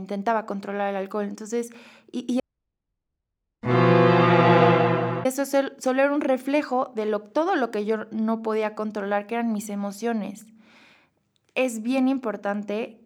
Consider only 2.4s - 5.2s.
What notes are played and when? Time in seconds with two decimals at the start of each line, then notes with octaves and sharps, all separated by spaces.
3.65 B2 E3 F3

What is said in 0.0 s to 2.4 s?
intentaba controlar el alcohol. Entonces, y,